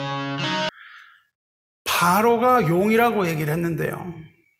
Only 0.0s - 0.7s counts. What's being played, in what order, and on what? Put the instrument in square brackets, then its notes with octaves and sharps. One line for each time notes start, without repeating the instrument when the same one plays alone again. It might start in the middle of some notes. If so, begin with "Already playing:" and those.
Already playing: [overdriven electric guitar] C#3 [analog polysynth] C#4
[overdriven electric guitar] F3
[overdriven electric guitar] F#3 [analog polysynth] D#4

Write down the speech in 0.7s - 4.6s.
바로가 용이라고 얘기를 했는데요.